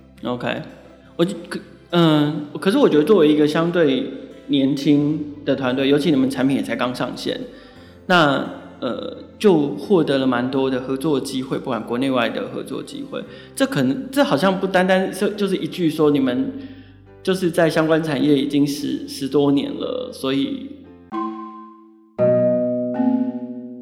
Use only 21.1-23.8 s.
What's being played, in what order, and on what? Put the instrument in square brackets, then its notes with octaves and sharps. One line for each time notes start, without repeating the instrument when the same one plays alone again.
[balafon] A3 E4 C6
[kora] B2 [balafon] F#3
[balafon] A#3 C4